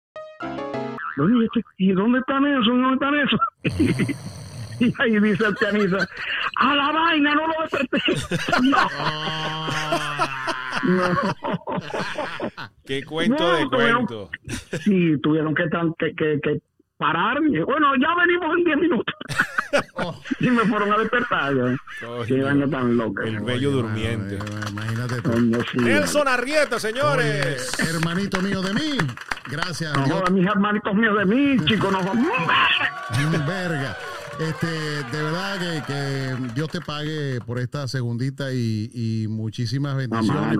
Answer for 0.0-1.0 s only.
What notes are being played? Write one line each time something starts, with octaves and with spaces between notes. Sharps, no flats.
D#5
C#2 C4 E4 F5 E6 F6
D4 G#4 C#5 D5
C3 A#3 G#4 E5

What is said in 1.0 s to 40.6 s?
este- ¿y dónde están esos? ¿Dónde están esos? Y, ahí dice el pianista, a la vaina, no lo desperté. No, no. qué cuento No, de tuvieron- cuento. Sí, tuvieron que, que, que, que parar. y, bueno, ya venimos en 10 minutos. y me fueron a despertar. Qué vaina tan loca. el bello Oye, durmiente. mano, eh, Imagínate tú. Sí. Nelson Arrieta, señores. Oye, hermanito mío de mí. Gracias. No mis hermanitos míos de mí, chicos, no Verga. Este, de verdad que, que Dios te pague por esta segundita y, y muchísimas bendiciones